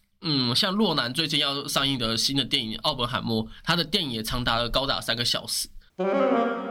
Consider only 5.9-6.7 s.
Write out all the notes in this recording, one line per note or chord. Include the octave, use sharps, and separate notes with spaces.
F#3
G3
C#4
C4
B3
A#3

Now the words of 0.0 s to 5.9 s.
嗯，像洛南最近要上映的新的电影《奥本海默》，他的电影也长达了高达三个小时。